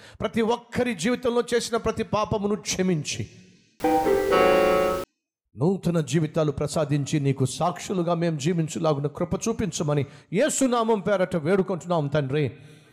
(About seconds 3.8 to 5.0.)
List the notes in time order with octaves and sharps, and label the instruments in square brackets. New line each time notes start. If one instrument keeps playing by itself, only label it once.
[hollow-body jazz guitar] D#4 B4 G5
G4 A4 C5
[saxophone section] F2 G#2 F#3 [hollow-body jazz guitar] B4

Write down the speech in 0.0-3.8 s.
ప్రతి ఒక్కరి జీవితంలో చేసిన ప్రతి పాపమును క్షమించి